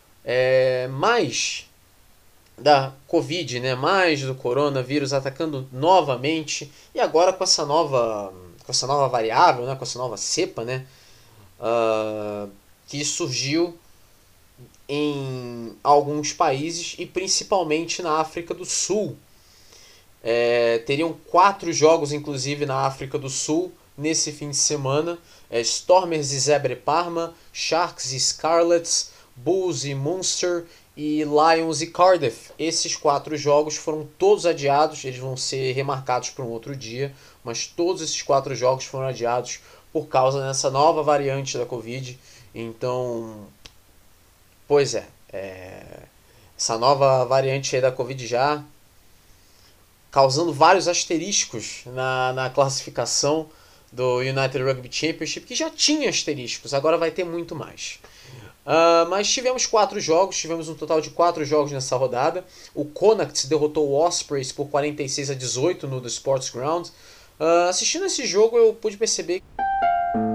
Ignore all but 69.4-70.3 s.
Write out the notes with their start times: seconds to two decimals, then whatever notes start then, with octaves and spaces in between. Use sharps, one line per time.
69.59 G5
69.82 F5
70.14 A2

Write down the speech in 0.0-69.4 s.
é, mais da Covid, né? Mais do coronavírus atacando novamente e agora com essa nova, com essa nova variável, né? Com essa nova cepa, né? Uh, que surgiu em alguns países e principalmente na África do Sul. É, teriam quatro jogos, inclusive, na África do Sul nesse fim de semana: é, Stormers e Zebre Parma, Sharks e Scarlets, Bulls e Munster e Lions e Cardiff. Esses quatro jogos foram todos adiados, eles vão ser remarcados para um outro dia, mas todos esses quatro jogos foram adiados por causa dessa nova variante da Covid. Então, Pois é, é, essa nova variante da Covid já causando vários asteriscos na, na classificação do United Rugby Championship, que já tinha asteriscos, agora vai ter muito mais. Uh, mas tivemos quatro jogos, tivemos um total de quatro jogos nessa rodada. O Connacht derrotou o Ospreys por 46 a 18 no The Sports Ground. Uh, assistindo esse jogo, eu pude perceber